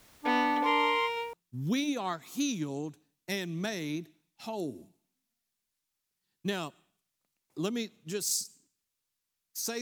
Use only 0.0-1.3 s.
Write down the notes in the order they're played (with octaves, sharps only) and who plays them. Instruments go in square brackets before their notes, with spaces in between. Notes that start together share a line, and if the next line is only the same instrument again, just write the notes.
[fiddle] B3 [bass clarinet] D4
[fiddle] A#4 [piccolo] C6